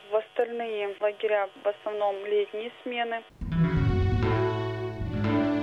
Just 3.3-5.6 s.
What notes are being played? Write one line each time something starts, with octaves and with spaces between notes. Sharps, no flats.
F#3
E3 F#4
C#3
A2
F#2
A2
G#2
A2
A2 D4
G#2
A2